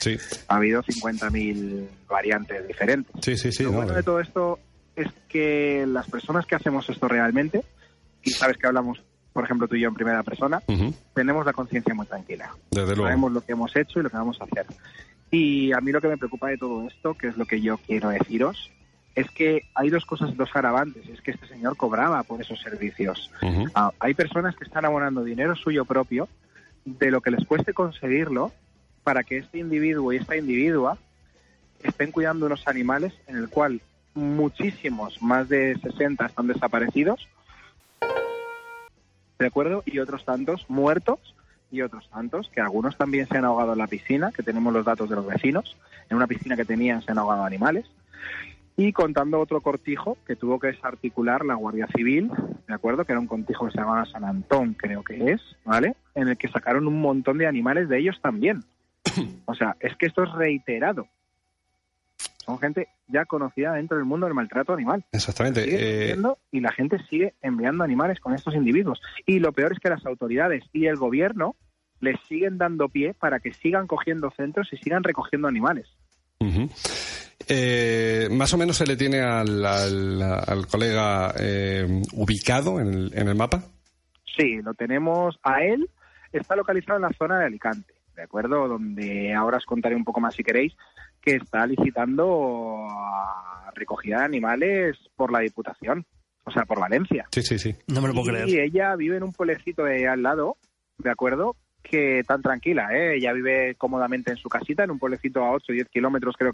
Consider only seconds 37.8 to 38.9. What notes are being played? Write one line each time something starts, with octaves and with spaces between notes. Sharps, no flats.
A#4
C5
A#4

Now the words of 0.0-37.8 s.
Sí, Ha habido 50.000 variantes diferentes. sí, sí, sí. Lo no, bueno de todo esto es que las personas que hacemos esto realmente, y sabes que hablamos, por ejemplo, tú y yo en primera persona, tenemos la conciencia muy tranquila. desde luego. Sabemos lo que hemos hecho y lo que vamos a hacer. Y a mí lo que me preocupa de todo esto, que es lo que yo quiero deciros, es que hay dos cosas, dos agravantes. Es que este señor cobraba por esos servicios. Ah, hay personas que están abonando dinero suyo propio de lo que les cueste conseguirlo para que este individuo y esta individua estén cuidando unos animales en el cual muchísimos, más de 60, están desaparecidos,